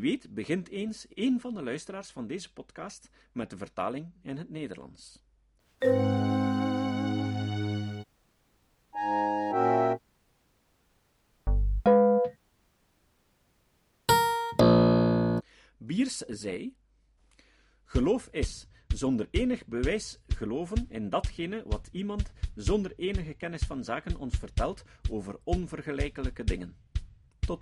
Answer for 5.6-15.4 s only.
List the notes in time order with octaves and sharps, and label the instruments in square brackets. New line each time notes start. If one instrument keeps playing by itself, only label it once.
[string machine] G#2 F#5 [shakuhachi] C4 [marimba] B4 C5
[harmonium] G#2 G#5 A#5
A#2 C#4 F#4 A#4 E5 G5
[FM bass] G1
[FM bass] G#3 [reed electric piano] B4 F5
[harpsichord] A#4
A#1